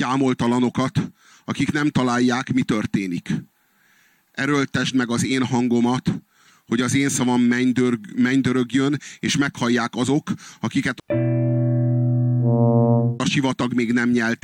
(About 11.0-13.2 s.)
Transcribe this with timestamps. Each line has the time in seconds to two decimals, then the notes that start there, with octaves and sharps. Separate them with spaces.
11.10 B2 E4 D5
12.42 A#2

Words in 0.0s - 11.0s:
ámoltalanokat, akik nem találják, mi történik. Erőltesd meg az én hangomat, hogy az én szavam mennydörögjön, és meghallják azok, akiket